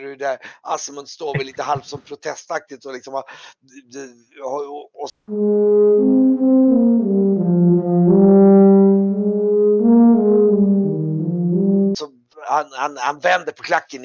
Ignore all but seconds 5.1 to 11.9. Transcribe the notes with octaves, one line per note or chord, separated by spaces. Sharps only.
G#3
C4
C4
A#3
G3
F3
F3
G3
G#3
A#3
G#3
G3
D#3
F3
G3